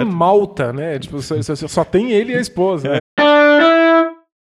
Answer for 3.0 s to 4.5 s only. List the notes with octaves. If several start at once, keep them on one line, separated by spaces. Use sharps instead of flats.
D4
E4